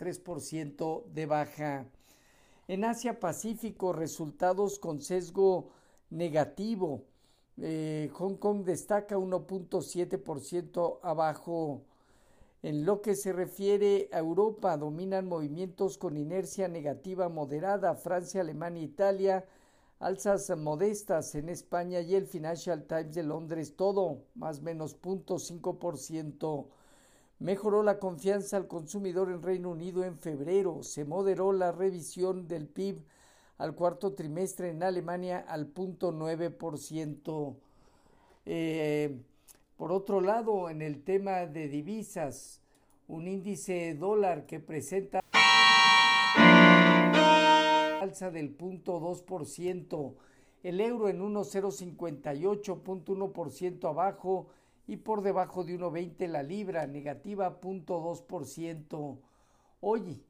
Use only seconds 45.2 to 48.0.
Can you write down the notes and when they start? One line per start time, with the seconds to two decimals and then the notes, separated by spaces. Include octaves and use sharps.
45.34 G5 A#5 B5 C#6 E6 F6
46.35 F3 F#3 A#3 D4 E4 F4
47.11 D#4 A#4 D#5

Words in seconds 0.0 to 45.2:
3% de baja. En Asia Pacífico, resultados con sesgo negativo. Eh, Hong Kong destaca 1.7% abajo. En lo que se refiere a Europa, dominan movimientos con inercia negativa moderada. Francia, Alemania, Italia alzas modestas en España y el Financial Times de Londres, todo más menos 0.5%. Mejoró la confianza al consumidor en Reino Unido en febrero. Se moderó la revisión del PIB al cuarto trimestre en Alemania al 0.9%. Eh, por otro lado, en el tema de divisas, un índice dólar que presenta